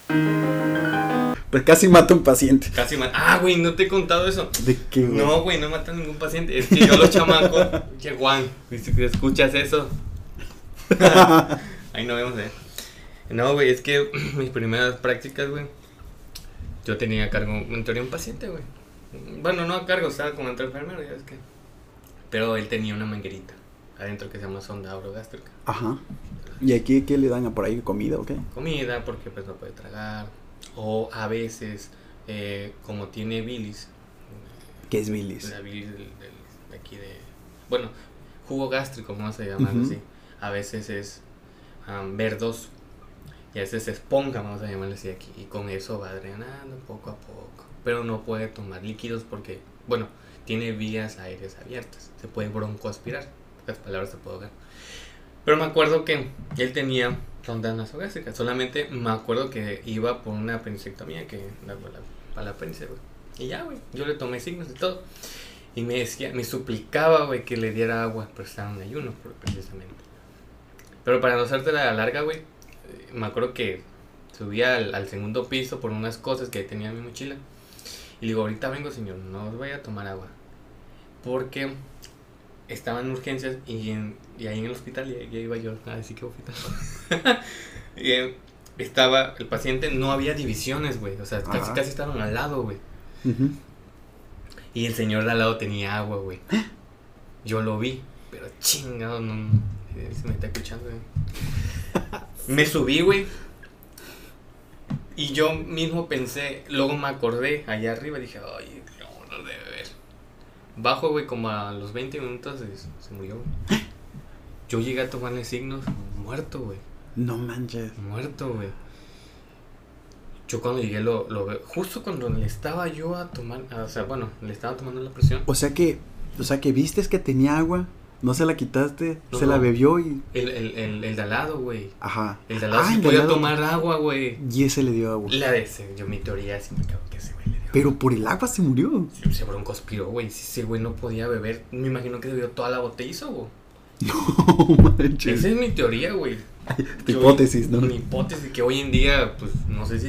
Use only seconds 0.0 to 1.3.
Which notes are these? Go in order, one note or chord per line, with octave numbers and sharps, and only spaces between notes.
D#3
G#3
C4
D#3
E3 G6
F#6
G#3 G5 G6
B3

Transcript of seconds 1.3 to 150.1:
Pues casi mato a un paciente. Casi man. Ah, güey, no te he contado eso. ¿De qué, güey? No, güey, no matan ningún paciente. Es que yo los chamacos, che Juan, si escuchas eso. Ahí no vemos, eh. No, güey, es que mis primeras prácticas, güey, yo tenía a cargo, en teoría, un paciente, güey. Bueno, no a cargo, estaba como entre enfermero, ya es que. Pero él tenía una manguerita adentro que se llama sonda orogástrica. Ajá. ¿Y aquí qué le dan a por ahí? ¿Comida o qué? Comida, porque pues no puede tragar. O a veces, eh, como tiene bilis, ¿Qué es bilis? la bilis del, del- de aquí de. Bueno, jugo gástrico, vamos a llamarlo así. A veces es am, verdoso. Y a veces es esponja, vamos a llamarlo así aquí. Y con eso va drenando poco a poco. Pero no puede tomar líquidos porque, bueno, tiene vías aéreas abiertas. Se puede broncoaspirar. En pocas palabras se puede ahogar. Pero me acuerdo que él tenía sonda nasogástrica. Solamente me acuerdo que iba por una apendicectomía que la, la, para la apéndice, güey. Y ya, güey. Yo le tomé signos y todo. Y me decía, me suplicaba, güey, que le diera agua, pero estaba en ayuno, precisamente. Pero para no hacerte la larga, güey, eh, me acuerdo que subía al, al segundo piso por unas cosas que tenía en mi mochila. Y le digo, ahorita vengo, señor, no os vaya a tomar agua. Porque estaba en urgencias y, en- y ahí en el hospital, y ya iba yo, a decir que hospital. y eh, estaba, el paciente, no había divisiones, güey, o sea, casi, Ajá. casi estaban al lado, güey. Y el señor de al lado tenía agua, güey. Yo lo vi, pero chingado, no. no, eh, Se me está escuchando, güey. Me subí, güey. Y yo mismo pensé, luego me acordé allá arriba, dije, ay, no, no debe ver. Bajo, güey, como a los 20 minutos se, se murió, güey. Yo llegué a tomarle signos, muerto, güey. No manches. Muerto, güey. Yo cuando llegué lo, lo veo. Justo cuando le estaba yo a tomar. O sea, bueno, le estaba tomando la presión. O sea que, o sea que vistes que tenía agua, no se la quitaste, No, se la bebió y. El, el, el, el de al lado, güey. Ajá. El de al lado Ah, sí podía lado. tomar agua, güey. Y ese le dio agua. La de ese, yo mi teoría siempre creo que ese güey le dio. Pero por el agua se murió. Sí, Se broncoaspiró, güey. Si ese güey no podía beber, me imagino que bebió toda la botella, güey. No manches. Esa es mi teoría, güey. Tu hipótesis, ¿no? Mi hipótesis que hoy en día, pues no sé si.